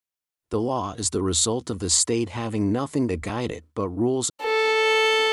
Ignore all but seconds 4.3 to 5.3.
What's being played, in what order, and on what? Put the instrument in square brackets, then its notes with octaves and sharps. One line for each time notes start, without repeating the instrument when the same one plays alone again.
[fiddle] A4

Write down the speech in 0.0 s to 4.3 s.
The law is the result of the state having nothing to guide it but rules